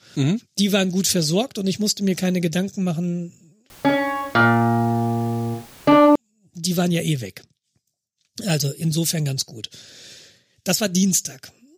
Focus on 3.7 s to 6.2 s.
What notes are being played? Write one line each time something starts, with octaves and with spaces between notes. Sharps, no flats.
C#4
A#2
D4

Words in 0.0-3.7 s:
Mhm. Die waren gut versorgt und ich musste mir keine Gedanken machen.